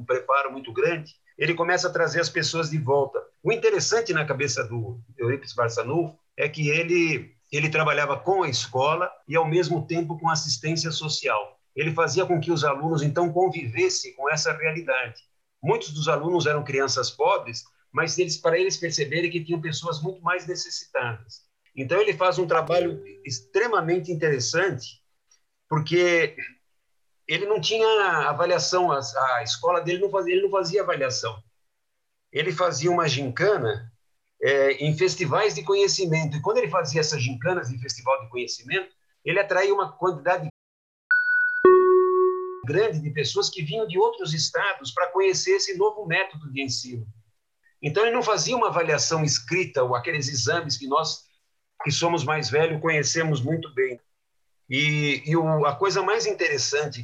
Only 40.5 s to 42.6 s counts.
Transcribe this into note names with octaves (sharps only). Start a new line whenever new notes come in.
F#6
F#4